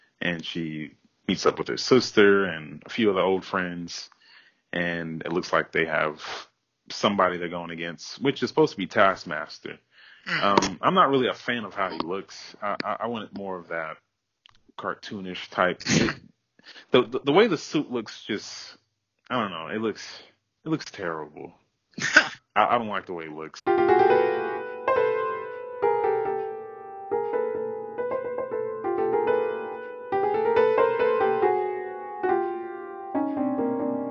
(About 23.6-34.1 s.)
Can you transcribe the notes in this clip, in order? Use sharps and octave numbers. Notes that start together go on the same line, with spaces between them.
F4 G4
F4 G4
F#4 G#4
G4 A4
A4 B4
C5
A4 B4
G#4 A#4
G4 A4
G4 A4
G#4 A#4
A4 B4
A4 B4
B4
C5
B4
C5
A4 B4
F4 G4
G4 A4
G#4 A#4
A4 B4
G4
G#4
A4
A#4
A4 B4
A#4 C5
A4 B4
G4 A4
F#4 G#4
F#4
F4 G4
C#4 D#4
C4 D4
A#3 C4
C4 D4